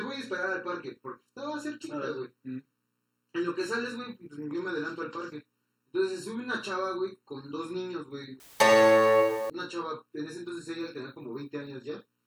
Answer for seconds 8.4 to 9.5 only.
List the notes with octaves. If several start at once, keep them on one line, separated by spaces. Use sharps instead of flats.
A2 C#5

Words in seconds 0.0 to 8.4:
voy a esperar al parque, porque estaba cerquita, güey. mm. En lo que sales, güey, pues, yo me adelanto al parque. Entonces se sube una chava, güey, con dos niños, güey.